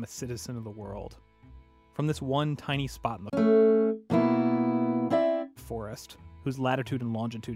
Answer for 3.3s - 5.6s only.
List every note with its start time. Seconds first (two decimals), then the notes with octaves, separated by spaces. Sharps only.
3.33 A3 C#4
4.10 B2 A#3 B3 E4
5.10 C4 E4 D5 E5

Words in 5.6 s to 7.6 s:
forest, whose latitude and longitude